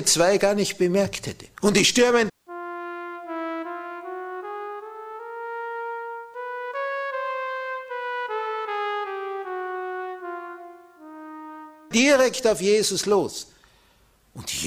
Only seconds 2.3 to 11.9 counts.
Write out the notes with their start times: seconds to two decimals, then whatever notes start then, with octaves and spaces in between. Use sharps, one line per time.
2.49 F4
3.27 E4
3.65 F4
4.05 F#4
4.43 G#4
4.81 A4
5.19 A#4
6.35 B4
6.74 C#5
7.12 C5
7.90 B4
8.29 A4
8.67 G#4
9.06 G4
9.45 F#4
10.22 F4
10.99 D#4